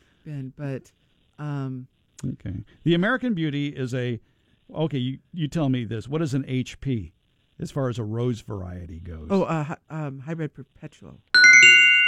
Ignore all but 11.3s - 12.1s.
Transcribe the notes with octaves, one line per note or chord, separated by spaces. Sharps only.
F#6
C7
C#7
F7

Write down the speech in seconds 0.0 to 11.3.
been, but um, Okay. The American Beauty is a. Okay, you, you tell me this. What is an HP as far as a rose variety goes? oh, uh, um, hybrid perpetual.